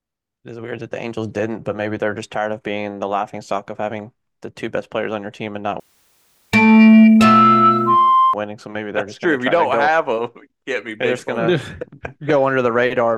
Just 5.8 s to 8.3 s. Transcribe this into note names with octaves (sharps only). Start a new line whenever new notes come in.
A3 D7
B2 F4 E5 E6
C6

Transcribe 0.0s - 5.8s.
it is weird that the Angels didn't, but maybe they're just tired of being the laughing stock of having the two best players on your team and not